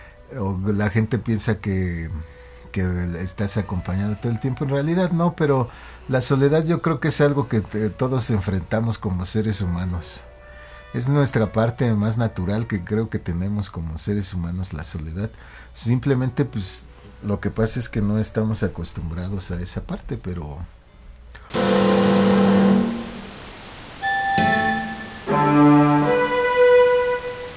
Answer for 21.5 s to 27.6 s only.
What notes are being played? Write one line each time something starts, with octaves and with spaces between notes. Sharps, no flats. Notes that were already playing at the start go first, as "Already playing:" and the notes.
G3 A#3 F4 A4 B4 C5
G5 A6
A3
D3
B4